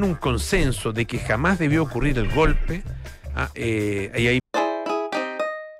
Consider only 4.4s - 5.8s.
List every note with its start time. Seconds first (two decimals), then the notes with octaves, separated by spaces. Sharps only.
4.54 E4 G#4 A4 C5 D5
4.86 E4 G#4
5.12 C4 D#4 G4
5.40 D#5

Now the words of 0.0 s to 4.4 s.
un consenso de que jamás debió ocurrir el golpe, ah, eh, ahí